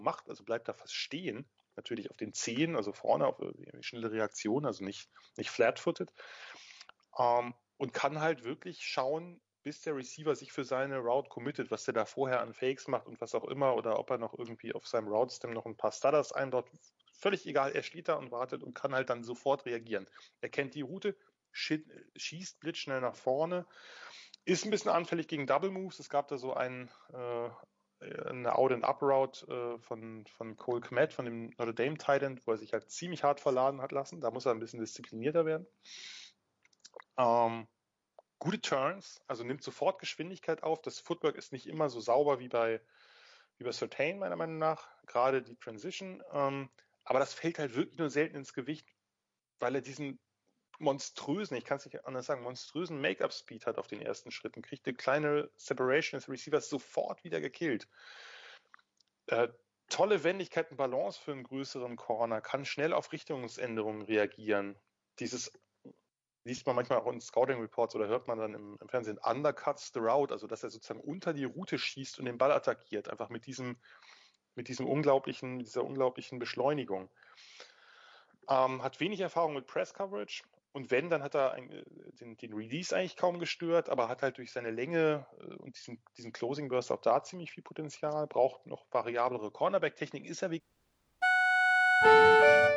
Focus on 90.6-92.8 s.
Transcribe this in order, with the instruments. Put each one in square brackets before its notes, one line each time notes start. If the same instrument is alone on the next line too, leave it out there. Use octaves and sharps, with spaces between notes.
[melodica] F#5
[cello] A4
D5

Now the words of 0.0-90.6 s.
macht. Also bleibt da fast stehen natürlich auf den Zehen, also vorne auf eine schnelle Reaktion, also nicht, nicht flat-footed. Ähm, und kann halt wirklich schauen, bis der Receiver sich für seine Route committet, was der da vorher an Fakes macht und was auch immer, oder ob er noch irgendwie auf seinem Route-Stem noch ein paar Stutters einbaut. Völlig egal, er steht da und wartet und kann halt dann sofort reagieren. Er kennt die Route, schießt blitzschnell nach vorne, ist ein bisschen anfällig gegen Double Moves. Es gab da so einen, äh, eine Out-and-Up-Route äh, von, von Cole Kmet, von dem Notre Dame Titan, wo er sich halt ziemlich hart verladen hat lassen. Da muss er ein bisschen disziplinierter werden. Ähm, gute Turns, also nimmt sofort Geschwindigkeit auf. Das Footwork ist nicht immer so sauber wie bei, wie Certain, meiner Meinung nach. Gerade die Transition. Ähm, aber das fällt halt wirklich nur selten ins Gewicht, weil er diesen monströsen, ich kann es nicht anders sagen, monströsen Make-up-Speed hat auf den ersten Schritten, kriegt eine kleine Separation des Receivers sofort wieder gekillt. Äh, tolle Wendigkeit und Balance für einen größeren Corner, kann schnell auf Richtungsänderungen reagieren. Dieses liest man manchmal auch in Scouting Reports oder hört man dann im, im, Fernsehen, undercuts the route, also dass er sozusagen unter die Route schießt und den Ball attackiert, einfach mit diesem, mit diesem unglaublichen, dieser unglaublichen Beschleunigung. Ähm, hat wenig Erfahrung mit Press Coverage, und wenn, dann hat er ein, äh, den, den, Release eigentlich kaum gestört, aber hat halt durch seine Länge äh, und diesen, diesen Closing Burst auch da ziemlich viel Potenzial, braucht noch variablere Cornerback-Technik, ist er wie